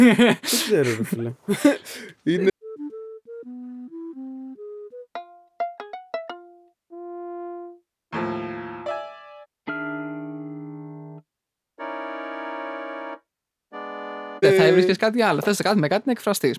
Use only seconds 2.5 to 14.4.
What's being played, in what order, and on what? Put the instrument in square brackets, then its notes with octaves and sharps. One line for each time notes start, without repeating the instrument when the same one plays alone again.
[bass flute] A4
D4
A4
A#4
B3
E4
C4
G#4
B4
[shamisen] F4
F5
G#4
F#5
E5
F4
[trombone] F4
[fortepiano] D#2 A2 F3 [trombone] F4
[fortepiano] D5 E5 G#5
[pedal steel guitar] D#3 D4 G#4 E5 F6
[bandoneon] C#4 D#4 E4 A#4 C#5 D5
G#3 B3 D4 D5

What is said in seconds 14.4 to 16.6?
Δεν θα έβρισκες κάτι άλλο. Θες κάτι με κάτι να εκφραστείς.